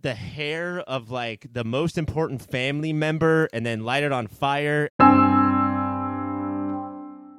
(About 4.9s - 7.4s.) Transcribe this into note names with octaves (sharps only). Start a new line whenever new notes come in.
G2 C4 G#5 E6